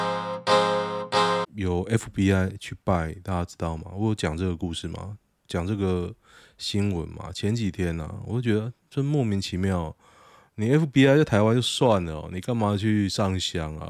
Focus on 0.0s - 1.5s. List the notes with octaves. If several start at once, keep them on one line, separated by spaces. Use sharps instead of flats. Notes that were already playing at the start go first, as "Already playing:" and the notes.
Already playing: G#2 F3 G#3 C4
G#2 F3 G#3 C4
G#2 F3 G#3 C4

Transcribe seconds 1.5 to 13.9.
有 FBI 去拜，大家知道吗？我有讲这个故事吗？讲这个新闻吗？前几天呢、啊，我就觉得真莫名其妙。你 FBI 在台湾就算了，你干嘛去上香啊？